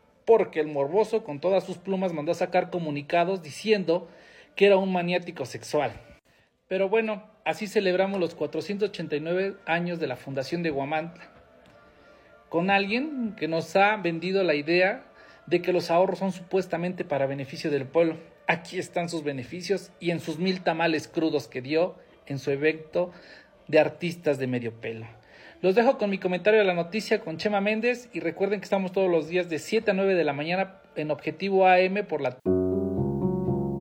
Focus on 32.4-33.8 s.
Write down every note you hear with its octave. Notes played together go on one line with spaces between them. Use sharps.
F#2 F#4
G3
C#2
F#3
C#2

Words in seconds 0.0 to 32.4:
porque el morboso con todas sus plumas mandó a sacar comunicados diciendo que era un maniático sexual. Pero bueno, así celebramos los 489 años de la fundación de Guamantla, con alguien que nos ha vendido la idea de que los ahorros son supuestamente para beneficio del pueblo. Aquí están sus beneficios y en sus mil tamales crudos que dio en su evento de artistas de medio pelo. Los dejo con mi comentario de la noticia con Chema Méndez y recuerden que estamos todos los días de 7 a 9 de la mañana en Objetivo AM por la